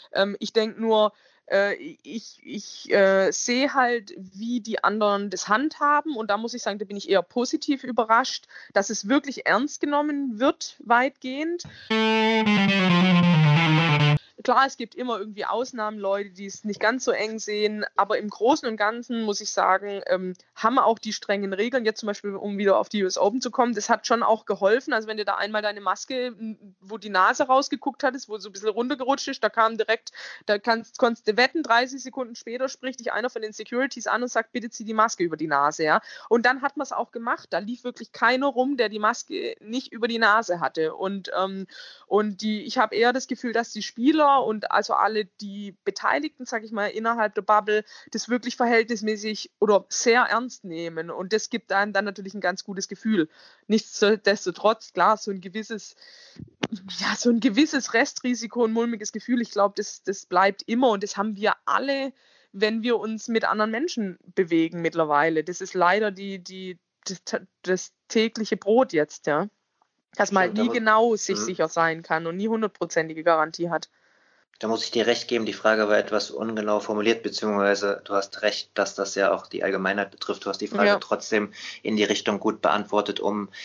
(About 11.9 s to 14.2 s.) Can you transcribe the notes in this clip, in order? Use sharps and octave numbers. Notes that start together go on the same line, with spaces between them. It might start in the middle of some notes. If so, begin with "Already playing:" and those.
Already playing: A3
G#3
G3
G3
F#3
F3
F#3
F3
F3
D#3
D3
E3
D#3
E3
D3
D3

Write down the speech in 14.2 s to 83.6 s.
Klar, es gibt immer irgendwie Ausnahmen, Leute, die es nicht ganz so eng sehen, aber im Großen und Ganzen muss ich sagen, ähm, haben auch die strengen Regeln, jetzt zum Beispiel, um wieder auf die US Open zu kommen, das hat schon auch geholfen. Also wenn dir da einmal deine Maske, wo die Nase rausgeguckt hat, ist, wo so ein bisschen runtergerutscht ist, da kam direkt, da kannst, konntest du wetten, 30 Sekunden später spricht dich einer von den Securities an und sagt, bitte zieh die Maske über die Nase, ja. Und dann hat man es auch gemacht. Da lief wirklich keiner rum, der die Maske nicht über die Nase hatte. Und, ähm, und die, ich habe eher das Gefühl, dass die Spieler und also alle die Beteiligten, sage ich mal, innerhalb der Bubble das wirklich verhältnismäßig oder sehr ernst nehmen. Und das gibt einem dann natürlich ein ganz gutes Gefühl. Nichtsdestotrotz, klar, so ein gewisses, ja, so ein gewisses Restrisiko, ein mulmiges Gefühl, ich glaube, das, das bleibt immer und das haben wir alle, wenn wir uns mit anderen Menschen bewegen mittlerweile. Das ist leider die, die, das, das tägliche Brot jetzt, ja dass man halt nie genau sich mhm. sicher sein kann und nie hundertprozentige Garantie hat. Da muss ich dir recht geben, die Frage war etwas ungenau formuliert, beziehungsweise du hast recht, dass das ja auch die Allgemeinheit betrifft. Du hast die Frage ja. trotzdem in die Richtung gut beantwortet, um